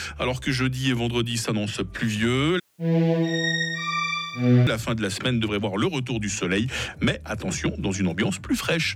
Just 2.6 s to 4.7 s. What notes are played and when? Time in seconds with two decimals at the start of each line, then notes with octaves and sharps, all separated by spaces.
2.78 E3
3.21 A#6
3.72 D6
4.33 B2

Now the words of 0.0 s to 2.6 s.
alors que jeudi et vendredi s'annoncent pluvieux.